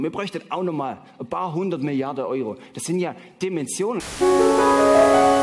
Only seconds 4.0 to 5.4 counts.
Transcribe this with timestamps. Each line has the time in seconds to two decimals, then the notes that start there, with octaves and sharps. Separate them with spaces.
4.20 C#4 F#4
4.39 A4
4.58 G#4 B4
4.77 D#5
4.94 C#4 E5
5.14 F#5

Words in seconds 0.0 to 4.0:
Wir bräuchten auch nochmal ein paar hundert Milliarden Euro. Das sind ja Dimensionen.